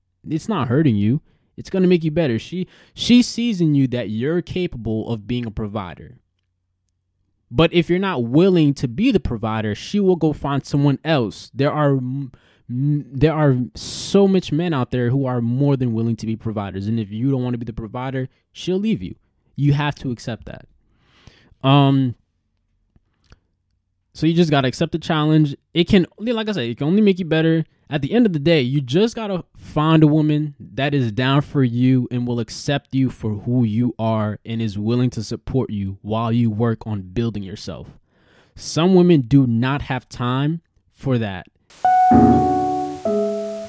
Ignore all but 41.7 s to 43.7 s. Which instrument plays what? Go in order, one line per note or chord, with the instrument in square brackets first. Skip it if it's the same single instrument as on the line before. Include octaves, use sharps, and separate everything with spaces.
[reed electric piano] F#5
[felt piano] E2 A#2 C#3
D3 F#4
[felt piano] G#3 [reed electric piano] E5